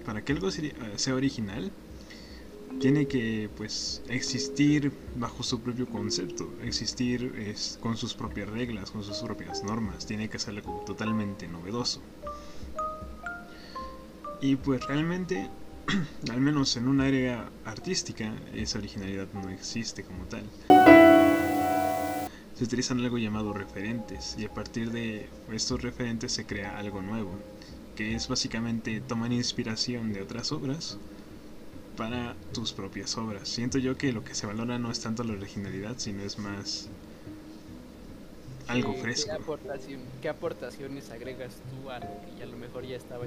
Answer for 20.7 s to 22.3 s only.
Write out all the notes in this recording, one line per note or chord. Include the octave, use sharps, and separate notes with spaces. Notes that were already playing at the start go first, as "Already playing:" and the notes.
Already playing: F#4 F#5
E4 E5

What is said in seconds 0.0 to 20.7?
Para que algo sea original, tiene que, pues, existir bajo su propio concepto. Existir es, con sus propias reglas, con sus propias normas. Tiene que ser algo totalmente novedoso. Y, pues, realmente al menos en un área artística, esa originalidad no existe como tal.